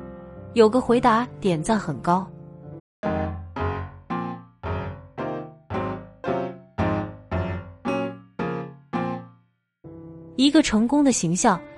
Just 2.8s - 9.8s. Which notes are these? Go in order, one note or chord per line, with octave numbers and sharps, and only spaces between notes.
F1 F2 D#3 G#3
F#1 F#2 C#3
A#2 F3 C4
G#1 F#2 C#3
C3 D#3 A#3 F4 C5
G#1 G#2 F#3 C4
C3 F#3 C#4 F4 C5
G#1 G#2 F3 C4 D#4
G#1 F#2 F3
A#2 F#3 C#4
C#3 F3 A#3
A#2 F3 C4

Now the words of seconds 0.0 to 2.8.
有个回答点赞很高。